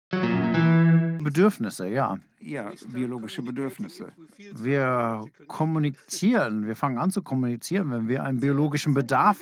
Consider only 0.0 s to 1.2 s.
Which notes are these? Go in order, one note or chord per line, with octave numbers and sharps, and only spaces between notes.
F#3
A#2
F#2
A#2
E3